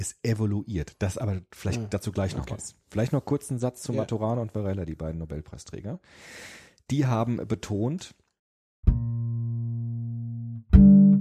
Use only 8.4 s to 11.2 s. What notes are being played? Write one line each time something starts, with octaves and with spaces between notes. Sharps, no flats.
A#2
D3 G3